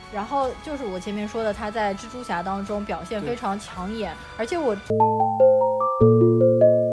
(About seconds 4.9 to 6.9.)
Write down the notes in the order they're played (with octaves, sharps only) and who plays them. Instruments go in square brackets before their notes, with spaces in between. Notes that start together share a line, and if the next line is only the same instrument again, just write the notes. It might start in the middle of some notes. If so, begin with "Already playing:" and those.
Already playing: [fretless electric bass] A2 [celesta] A4 D#5
[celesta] A5
G5
C5
A#5
D6
[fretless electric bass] A#2 [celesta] A4
[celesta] F4
C5
D#5